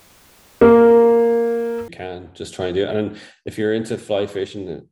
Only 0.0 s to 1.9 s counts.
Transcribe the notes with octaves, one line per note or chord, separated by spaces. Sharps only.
A#3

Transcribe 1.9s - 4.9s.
can, just try and do it. And if you're into fly fishing,